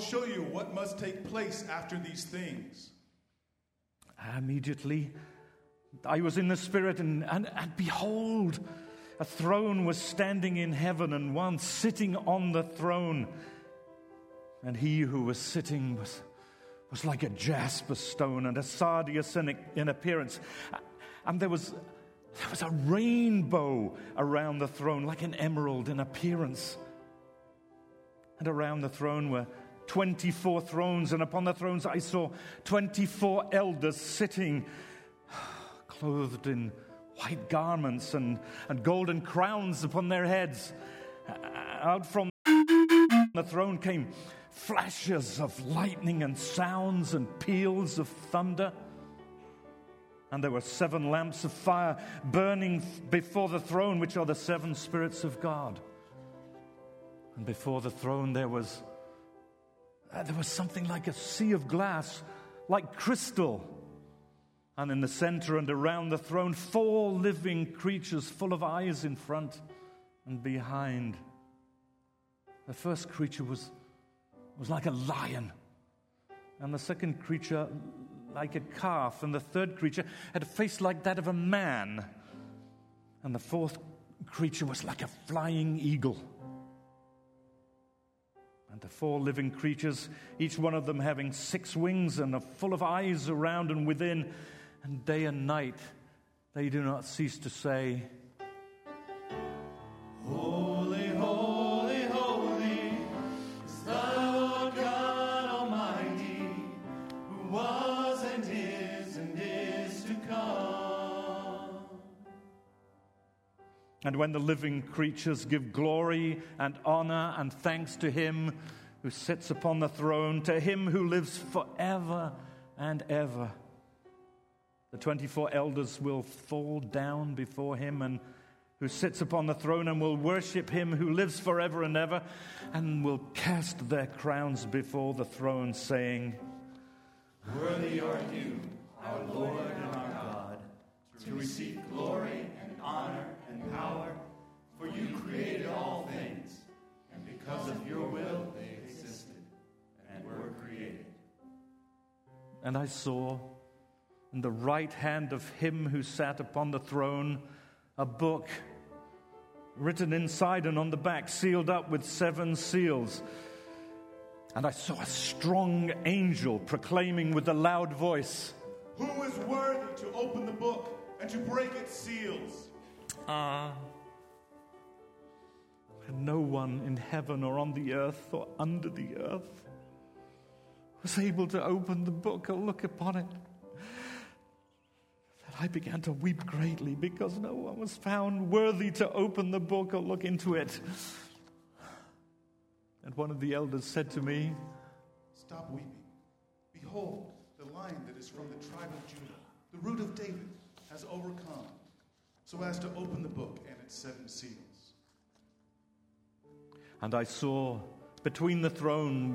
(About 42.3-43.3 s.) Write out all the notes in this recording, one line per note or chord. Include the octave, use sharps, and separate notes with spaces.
D#4
E4
E4
A#3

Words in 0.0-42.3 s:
show you what must take place after these things. Immediately, I was in the Spirit, and, and, and behold, a throne was standing in heaven, and one sitting on the throne. And he who was sitting was was like a jasper stone and a sardius in, in appearance. And there was, there was a rainbow around the throne, like an emerald in appearance. And around the throne were 24 thrones, and upon the thrones I saw 24 elders sitting, clothed in white garments and, and golden crowns upon their heads. Out from